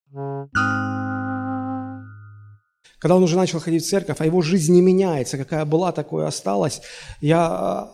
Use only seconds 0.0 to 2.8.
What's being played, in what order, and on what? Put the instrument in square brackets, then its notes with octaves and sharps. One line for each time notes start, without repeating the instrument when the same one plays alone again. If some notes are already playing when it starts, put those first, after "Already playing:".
[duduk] C#3
[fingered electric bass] G#2 [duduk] C4 [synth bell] D#6 F6 F#6